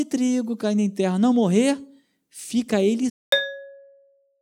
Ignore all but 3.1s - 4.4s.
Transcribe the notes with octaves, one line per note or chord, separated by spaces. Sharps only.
C#5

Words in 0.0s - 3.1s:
trigo caindo em terra não morrer, fica ele